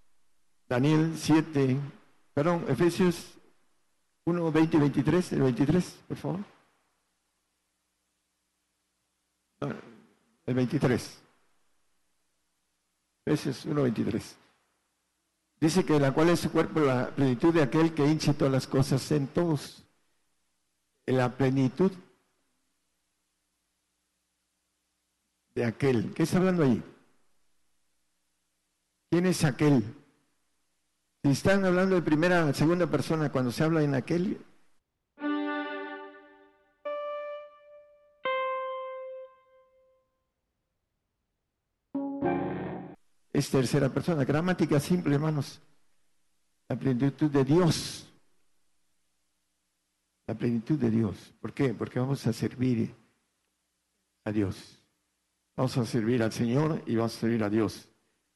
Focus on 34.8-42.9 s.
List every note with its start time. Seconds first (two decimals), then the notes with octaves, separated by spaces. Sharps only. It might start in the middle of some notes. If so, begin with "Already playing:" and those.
35.21 D4 G4
36.86 D5
38.25 C5
41.95 C#4
42.22 F1 D#3 F#3 C#4 F4 G5